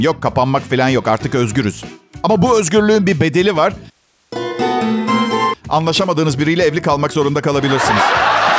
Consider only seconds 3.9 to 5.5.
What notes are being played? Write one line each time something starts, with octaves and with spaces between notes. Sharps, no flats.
F4 B4
B3 F#4 A4
A3
A#3 C4 C6
G4 A4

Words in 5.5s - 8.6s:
Anlaşamadığınız biriyle evli kalmak zorunda kalabilirsiniz.